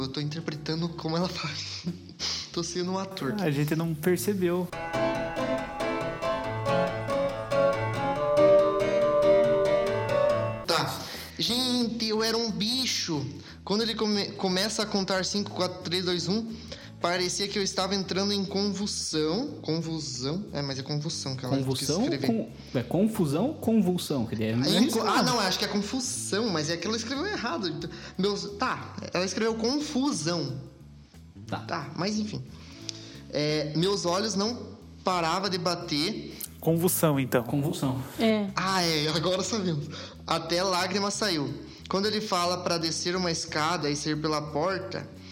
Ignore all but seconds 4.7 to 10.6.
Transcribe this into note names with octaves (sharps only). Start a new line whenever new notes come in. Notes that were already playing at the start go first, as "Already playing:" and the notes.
E3
A3 C4 E4
E3
A3 C4 E4
E3
A3 C4 E4
E3
A3 C4 E4
A2
F3 A3 C#4
A2
F3 A3 C#4
A2
F3 A3 C#4
A2
F3 A3 C#4
D3
G3 A#3 D#4
D3
G3 A#3 D#4
D3
G3 A#3 D#4
D3
G3 A#3 D#4
A2
F#3 B3 D4
A2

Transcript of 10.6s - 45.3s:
Tá. Gente, eu era um bicho. Quando ele come- começa a contar 5, 4, 3, 2, 1, parecia que eu estava entrando em convulsão. Convulsão? É, mas é convulsão que ela quis Convulsão? escrever. Com... É confusão ou convulsão? Que é Aí, ah, não, acho que é confusão, mas é que ela escreveu errado. Então, Meus, tá, ela escreveu confusão. Tá. Tá, mas enfim. É, meus olhos não paravam de bater. Convulsão, então. Convulsão. É. Ah, é, agora sabemos. Até lágrima saiu. Quando ele fala pra descer uma escada e sair pela porta,